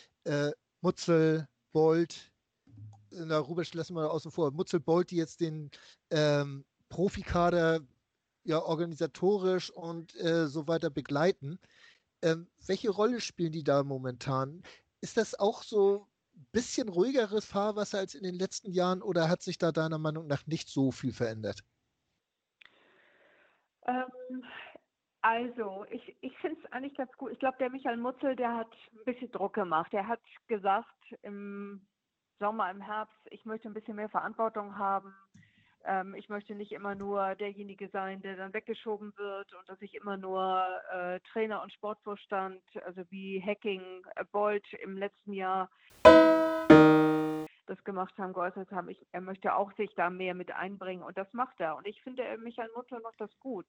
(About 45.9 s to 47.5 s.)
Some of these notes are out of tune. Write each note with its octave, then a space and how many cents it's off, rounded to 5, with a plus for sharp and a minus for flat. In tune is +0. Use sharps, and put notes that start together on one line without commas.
E4 -45 B4 +25 D#5 +35
D#3 +0 D5 +45